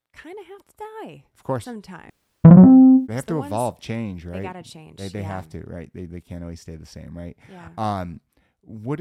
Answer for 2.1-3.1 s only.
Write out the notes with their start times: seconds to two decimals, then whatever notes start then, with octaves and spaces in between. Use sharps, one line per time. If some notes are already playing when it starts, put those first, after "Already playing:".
2.45 E3
2.51 F3
2.57 F#3
2.63 C4